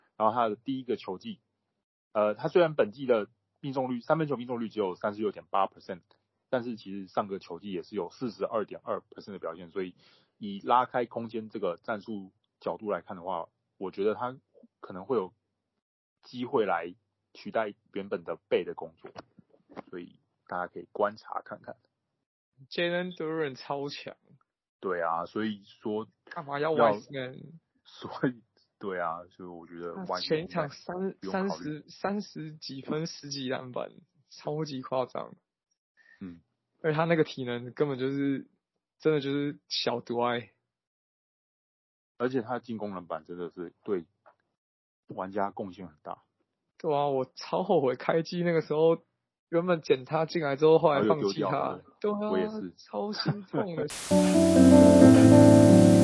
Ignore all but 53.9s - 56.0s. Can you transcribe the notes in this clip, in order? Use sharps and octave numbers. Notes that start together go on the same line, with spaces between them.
F#3 D4
F#2 E4
F#2 C4
D4
A3
C4
A2 C4
C4
A1
D4
A3
F#3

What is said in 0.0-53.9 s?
然后他的第一个球季，呃，他虽然本季的 命中率三分球命中率只有三十六点八 percent，但是其实上个球季也是有四十二点二 percent 的表现。所以以拉开空间这个战术角度来看的话，我觉得他可能会有机会来取代原本的贝的工作，所以大家可以观察看看。Jalen Duran 超强，对啊，所以说干嘛要 Wiseman？所以对啊，所以我觉得前一场三三十三十几分十几篮板，超级夸张。嗯，而他那个体能根本就是真的就是小独爱。而且他的进攻篮板真的是对玩家贡献很大。对啊，我超后悔开机那个时候原本捡他进来之后，后来放弃他。对啊，我也是超心痛的。